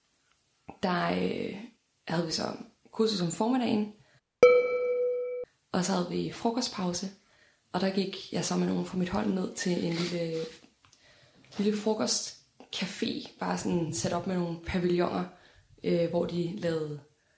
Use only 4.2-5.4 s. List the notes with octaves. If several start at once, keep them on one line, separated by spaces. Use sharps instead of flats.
B4